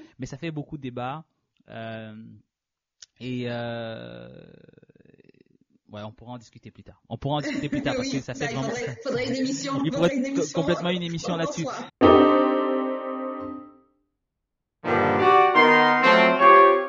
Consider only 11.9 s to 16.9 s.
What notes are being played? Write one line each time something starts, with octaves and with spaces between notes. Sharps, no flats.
C4 D4 D#4 G4 A4
G2 A#2 D3 D#3 F3 G3
F#4 G4 D5
D#3 B3 D#4 A#4 C6
F3 F#3 A3 C4
C4 F4 G4 C#5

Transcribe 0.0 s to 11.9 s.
mais ça fait beaucoup de débats et Ouais, on pourra en discuter plus tard. On pourra en discuter plus tard parce que ça fait vraiment. Il faudrait, une émission. Il faudrait une émission complètement une émission là-dessus.